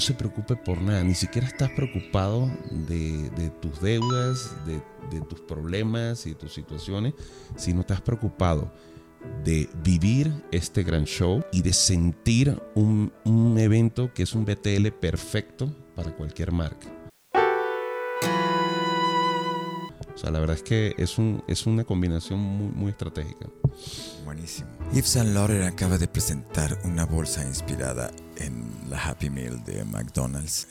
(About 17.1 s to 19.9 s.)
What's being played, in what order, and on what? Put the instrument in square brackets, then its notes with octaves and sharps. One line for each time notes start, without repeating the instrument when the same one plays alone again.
[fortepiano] F#4 G4 A4 [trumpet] B4
[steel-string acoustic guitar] E3 F#3 F4 [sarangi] B5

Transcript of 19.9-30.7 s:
O sea, la verdad es que es, un, es una combinación muy, muy estratégica. Buenísimo. Yves Saint Laurent acaba de presentar una bolsa inspirada en la Happy Meal de McDonald's.